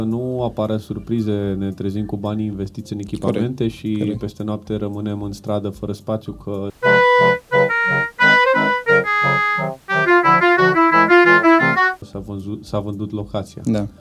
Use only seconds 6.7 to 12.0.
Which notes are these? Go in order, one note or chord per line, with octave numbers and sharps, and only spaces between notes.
D2 C3 F3 G#3 B4
D2 C3 F3 G#3
D#2 C#3 F#3 B4
A#4
D#2 C#3 F#3
F#2 D#3 G#3 C4 D#4 B4
C5
F#2 D#3 G#3 C4 D#4 B4
F2 C#3 F#3 A#4
G#4
F2 C#3 F#3
C3 D#3 F#3
C3 D#3 F#3 G4
F4
D2 D3 F3 E4
F4
D2 D3 F3 F#4
E4
A2 E3 G#3 E4
F4
A2 E3 G#3 F4
E4
C2 C3 E3 A3 C4 F4
F#4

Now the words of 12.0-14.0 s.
s-a vândut, s-a vândut locația. Da.